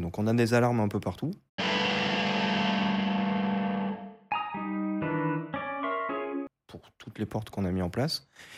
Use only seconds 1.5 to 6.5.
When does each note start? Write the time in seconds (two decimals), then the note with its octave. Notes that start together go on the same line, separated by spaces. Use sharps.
1.59 G3 A3 A#3 A4 B4
4.32 G#5 A#5 D#6
4.54 G3 D#4
5.02 D#3 E3 D4 B4
5.54 C#4 D5
5.83 A#4 E5 C6 C#6
6.09 C#4 F4 G#4 C#5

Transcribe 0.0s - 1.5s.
Donc on a des alarmes un peu partout